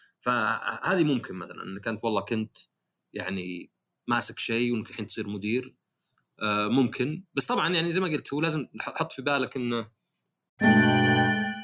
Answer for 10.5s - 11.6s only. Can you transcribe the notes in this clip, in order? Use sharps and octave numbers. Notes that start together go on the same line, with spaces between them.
G2 B2 G#3 A3 G5 F#6 A6